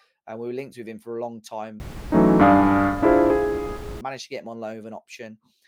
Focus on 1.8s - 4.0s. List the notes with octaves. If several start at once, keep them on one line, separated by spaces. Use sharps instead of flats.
E3 F#3 A3 C#4 D#4
G2 D4 F5 G#5 D#6
D4 E4 F4 G#4 C5 F5
G#4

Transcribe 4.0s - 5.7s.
Managed to get him on loan with an option,